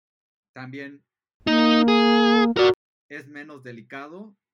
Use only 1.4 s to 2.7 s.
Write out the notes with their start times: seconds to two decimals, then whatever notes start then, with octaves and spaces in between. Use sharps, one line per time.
1.47 A#3 D#4
1.88 G#4
2.57 F#4 A#4 D5